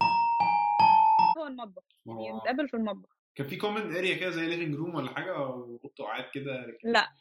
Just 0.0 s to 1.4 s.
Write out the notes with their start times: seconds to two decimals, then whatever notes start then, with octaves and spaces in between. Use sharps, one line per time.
0.01 A#5
0.40 G#5
0.80 A5
1.19 A#5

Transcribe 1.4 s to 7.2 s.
هو المطبخ. يعني هو نتقابل في المطبخ. كان في common area كده زي living room ولا حاجة وقعدت كده لا.